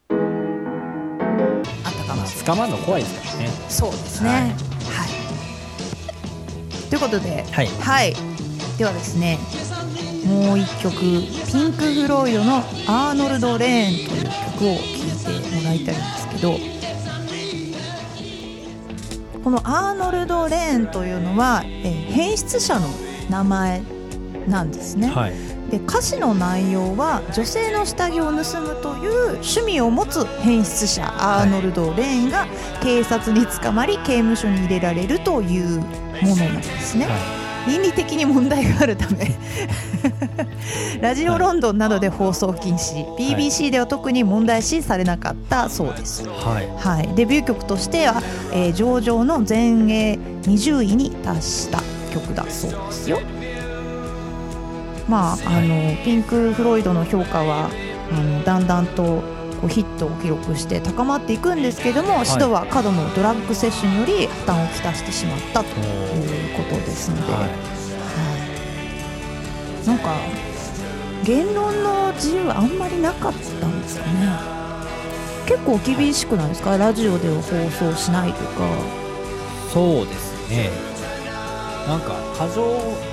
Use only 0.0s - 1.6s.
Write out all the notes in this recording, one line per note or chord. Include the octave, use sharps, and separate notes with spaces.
E2 E3 G#3
D#3
E2
D#3
E2 F#3 A3
G#3 C4
D#3